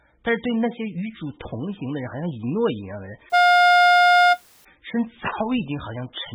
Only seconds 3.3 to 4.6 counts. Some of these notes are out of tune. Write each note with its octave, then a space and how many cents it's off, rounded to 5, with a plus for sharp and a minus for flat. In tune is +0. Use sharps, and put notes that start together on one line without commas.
F5 +30